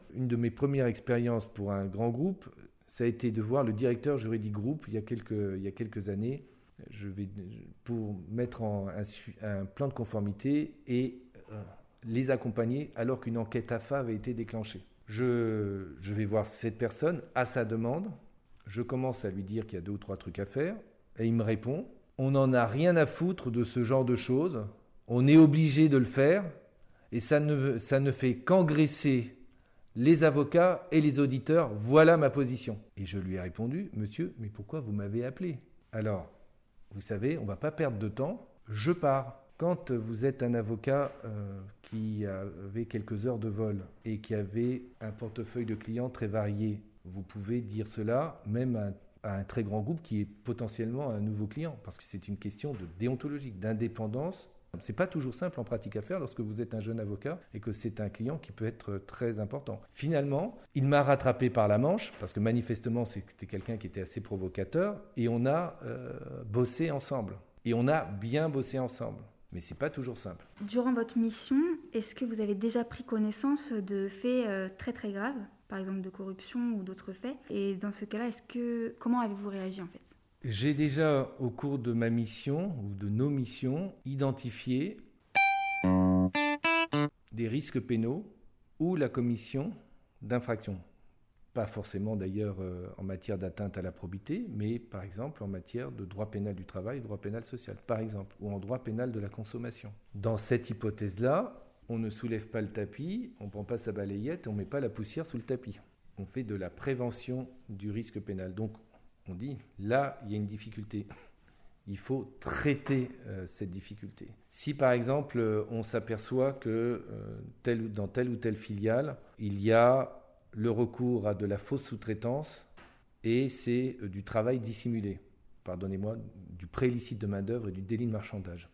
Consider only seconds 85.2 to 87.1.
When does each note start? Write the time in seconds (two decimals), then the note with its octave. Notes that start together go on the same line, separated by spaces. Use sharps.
85.36 G5
85.84 F#2
86.35 D4
86.64 E4
86.93 D3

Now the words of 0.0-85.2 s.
Une de mes premières expériences pour un grand groupe, ça a été de voir le directeur juridique groupe il y a quelques, il y a quelques années je vais, pour mettre en un, plan de conformité et euh, les accompagner alors qu'une enquête AFA avait été déclenchée. Je, je vais voir cette personne à sa demande. Je commence à lui dire qu'il y a deux ou trois trucs à faire. Et il me répond On n'en a rien à foutre de ce genre de choses. On est obligé de le faire. Et ça ne, ça ne fait qu'engraisser les avocats et les auditeurs. Voilà ma position. Et je lui ai répondu Monsieur, mais pourquoi vous m'avez appelé? Alors, vous savez, on ne va pas perdre de temps, je pars. Quand vous êtes un avocat euh, qui avait quelques heures de vol et qui avait un portefeuille de clients très varié, vous pouvez dire cela même à, un très grand groupe qui est potentiellement un nouveau client, parce que c'est une question de déontologique, d'indépendance C'est pas toujours simple en pratique à faire lorsque vous êtes un jeune avocat et que c'est un client qui peut être très important. Finalement, il m'a rattrapé par la manche parce que manifestement c'était quelqu'un qui était assez provocateur et on a euh, bossé ensemble. Et on a bien bossé ensemble. Mais c'est pas toujours simple. Durant votre mission, est-ce que vous avez déjà pris connaissance de faits euh, très très graves, par exemple de corruption ou d'autres faits? Et dans ce cas-là, est-ce que comment avez-vous réagi en fait? J'ai déjà, au cours de ma mission ou de nos missions, identifié